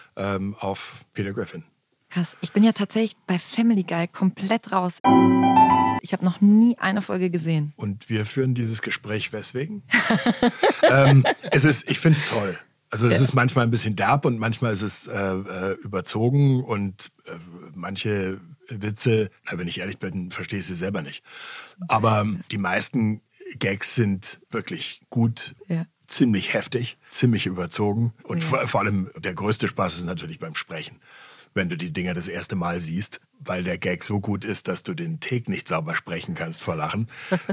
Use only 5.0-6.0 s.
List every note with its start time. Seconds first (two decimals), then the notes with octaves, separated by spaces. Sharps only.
5.04 A2 F#3 C4 G5 B5
5.43 G5
5.56 A5
5.70 B5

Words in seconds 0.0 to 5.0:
ähm, auf Peter Griffin. Krass. Ich bin ja tatsächlich bei Family Guy komplett raus.